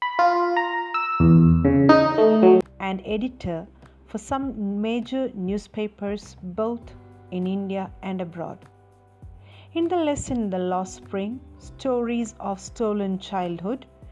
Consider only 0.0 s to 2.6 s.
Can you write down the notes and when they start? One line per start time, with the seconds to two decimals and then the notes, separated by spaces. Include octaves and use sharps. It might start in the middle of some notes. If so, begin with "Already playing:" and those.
0.02 B5
0.19 F4
0.57 A#5
0.94 E6
1.20 E2
1.65 C#3
1.89 D#4
2.18 A3
2.43 F#3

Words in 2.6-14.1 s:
and editor for some major newspapers both in India and abroad. In the lesson The Lost Spring Stories of Stolen Childhood,